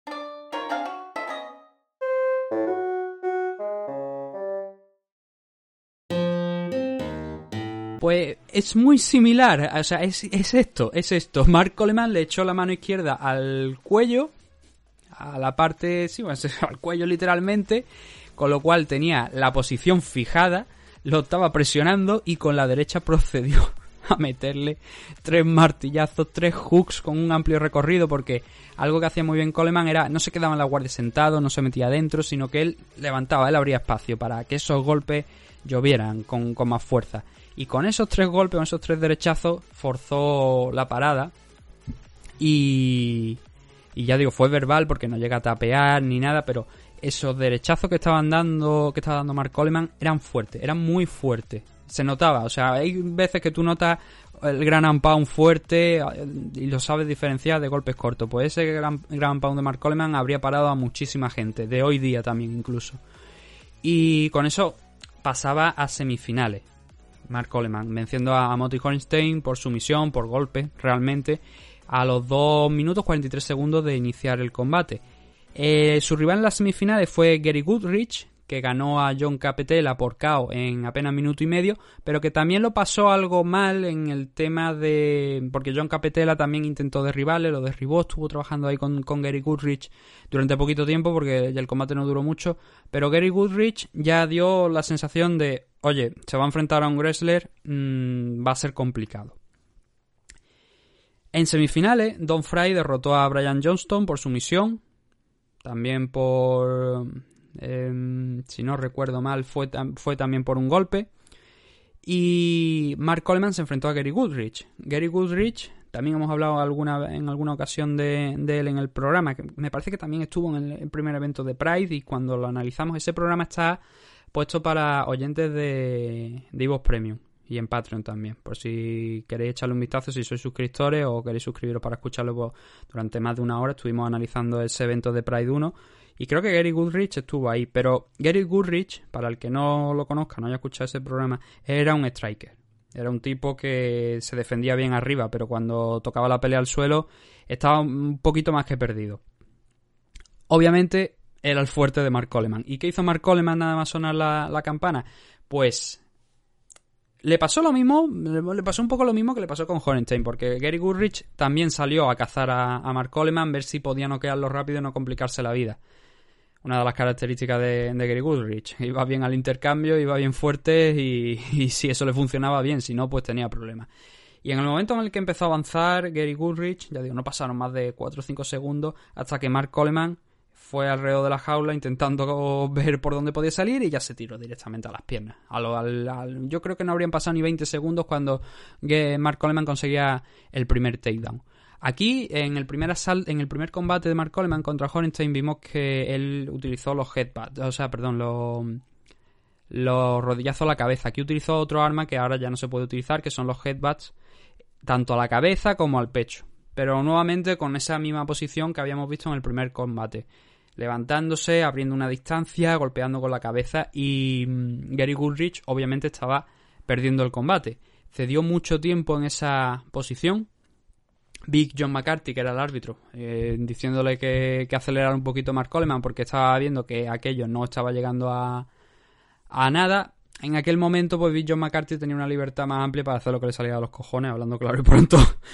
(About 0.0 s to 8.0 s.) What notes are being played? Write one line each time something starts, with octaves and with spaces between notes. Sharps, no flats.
D4 D5
D#3 F4 A#4 C#5
C4 D4 G#4 F5
F#4
F4 A4 D#5 E5
B3 C#4 D#5
C5
A2
F#4
F#4
G#3
C#3
G3
F3
C4
D#2
A2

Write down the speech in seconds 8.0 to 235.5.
Pues es muy similar, o sea, es, esto, es esto. Mark Coleman le echó la mano izquierda al cuello, a la parte, sí, al cuello literalmente, con lo cual tenía la posición fijada, lo estaba presionando y con la derecha procedió a meterle tres martillazos, tres hooks con un amplio recorrido, porque algo que hacía muy bien Coleman era no se quedaba en la guardia sentado, no se metía adentro, sino que él levantaba, él abría espacio para que esos golpes llovieran con, con más fuerza. Y con esos tres golpes, con esos tres derechazos, forzó la parada. Y, y ya digo, fue verbal porque no llega a tapear ni nada, pero esos derechazos que estaban dando, que estaba dando Mark Coleman, eran fuertes, eran muy fuertes. Se notaba, o sea, hay veces que tú notas el gran pound fuerte y lo sabes diferenciar de golpes cortos. Pues ese gran, gran pound de Mark Coleman habría parado a muchísima gente, de hoy día también incluso. Y con eso pasaba a semifinales. Mark Coleman, venciendo a Monty Hornstein por sumisión, por golpe, realmente, a los 2 minutos 43 segundos de iniciar el combate. Eh, su rival en las semifinales fue Gary Goodrich, que ganó a John Capetela por KO en apenas minuto y medio, pero que también lo pasó algo mal en el tema de... porque John Capetela también intentó derribarle, lo derribó, estuvo trabajando ahí con, con Gary Goodrich durante poquito tiempo porque ya el combate no duró mucho, pero Gary Goodrich ya dio la sensación de, oye, se va a enfrentar a un wrestler, mm, va a ser complicado. En semifinales, Don Fry derrotó a Brian Johnston por sumisión, también por Em, si no recuerdo mal, fue, fue también por un golpe. Y Mark Coleman se enfrentó a Gary Goodrich. Gary Goodrich también hemos hablado alguna, en alguna ocasión de, él en el programa, me parece que también estuvo en el, primer evento de Pride y cuando lo analizamos, ese programa está puesto para oyentes de, de Premium y en Patreon también, por si queréis echarle un vistazo, si sois suscriptores o queréis suscribiros para escucharlo pues, durante más de una hora, estuvimos analizando ese evento de Pride 1 y creo que Gary Goodrich estuvo ahí, pero Gary Goodrich, para el que no lo conozca, no haya escuchado ese programa, era un striker. Era un tipo que se defendía bien arriba, pero cuando tocaba la pelea al suelo estaba un poquito más que perdido. Obviamente era el fuerte de Mark Coleman. ¿Y qué hizo Mark Coleman nada más sonar la, campana? Pues le pasó lo mismo, le pasó un poco lo mismo que le pasó con Horenstein, porque Gary Goodrich también salió a cazar a, a Mark Coleman, ver si podía noquearlo rápido y no complicarse la vida una de las características de, Gary Goodrich. Iba bien al intercambio, iba bien fuerte y, si eso le funcionaba bien, si no, pues tenía problemas. Y en el momento en el que empezó a avanzar Gary Goodrich, ya digo, no pasaron más de 4 o 5 segundos hasta que Mark Coleman fue alrededor de la jaula intentando ver por dónde podía salir y ya se tiró directamente a las piernas. yo creo que no habrían pasado ni 20 segundos cuando Mark Coleman conseguía el primer takedown. Aquí, en el primer en el primer combate de Mark Coleman contra Horenstein, vimos que él utilizó los headbutts, o sea, perdón, los, los rodillazos a la cabeza. Aquí utilizó otro arma que ahora ya no se puede utilizar, que son los headbutts, tanto a la cabeza como al pecho. Pero nuevamente con esa misma posición que habíamos visto en el primer combate. Levantándose, abriendo una distancia, golpeando con la cabeza y mm, Gary Goodrich obviamente estaba perdiendo el combate. Cedió mucho tiempo en esa posición, Big John McCarthy, que era el árbitro, eh, diciéndole que, acelerara un poquito Mark Coleman porque estaba viendo que aquello no estaba llegando a, nada. En aquel momento, pues Big John McCarthy tenía una libertad más amplia para hacer lo que le salía a los cojones, hablando claro y pronto.